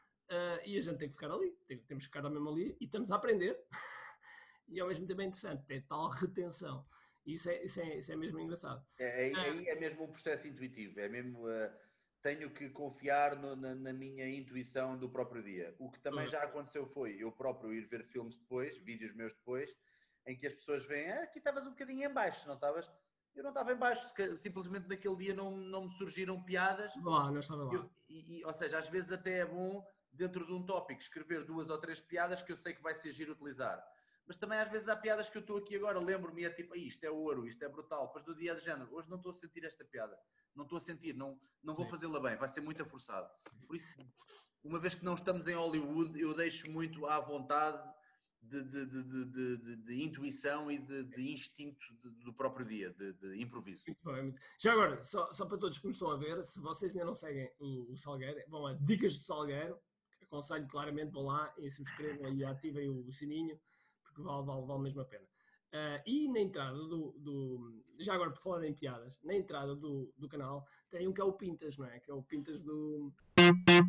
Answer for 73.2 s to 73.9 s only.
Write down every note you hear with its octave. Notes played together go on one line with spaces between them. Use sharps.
F3
F3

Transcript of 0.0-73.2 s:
uh, e a gente tem que ficar ali, tem, temos que ficar mesmo ali e estamos a aprender. e ao mesmo tempo é interessante, tem tal retenção. Isso é, isso é, isso é mesmo engraçado. É, é, aí é mesmo um processo intuitivo, é mesmo. Uh, tenho que confiar no, na, na, minha intuição do próprio dia. O que também uhum. já aconteceu foi eu próprio ir ver filmes depois, vídeos meus depois, em que as pessoas veem, ah, aqui estavas um bocadinho em baixo, não estavas? Eu não estava em baixo, simplesmente naquele dia não, não me surgiram piadas. Lá, não estava lá. Eu, e, e, ou seja, às vezes até é bom, dentro de um tópico, escrever duas ou três piadas que eu sei que vai ser giro utilizar. Mas também às vezes há piadas que eu estou aqui agora, lembro-me é tipo, isto é ouro, isto é brutal. Depois do dia de género, hoje não estou a sentir esta piada. Não estou a sentir, não, não vou fazê-la bem, vai ser muito forçado. Por isso, uma vez que não estamos em Hollywood, eu deixo muito à vontade de, de, de, de intuição e de, instinto do próprio dia, de, improviso. Muito bem, muito... Já agora, só, só para todos que nos estão a ver, se vocês ainda não seguem o, o Salgueiro, vão a Dicas do Salgueiro, aconselho claramente, vão lá e subscrevam e ativem o sininho, porque vale, vale, vale mesmo a pena. Uh, e na entrada do, do, Já agora, por falar em piadas, na entrada do, do canal tem um que é o Pintas, não é? Que é o Pintas do.